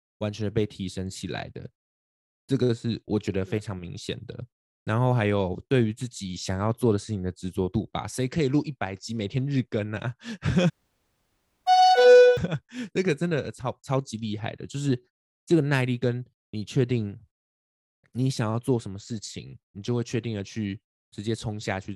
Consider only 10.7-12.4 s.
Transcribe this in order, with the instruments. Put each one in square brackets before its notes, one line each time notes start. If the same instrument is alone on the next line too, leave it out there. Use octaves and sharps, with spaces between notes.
[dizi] F#5
B4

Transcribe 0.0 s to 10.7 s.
完全被提升起来的，这个是我觉得非常明显的。然后还有对于自己想要做的事情的执着度吧，谁可以录一百集，每天日更啊？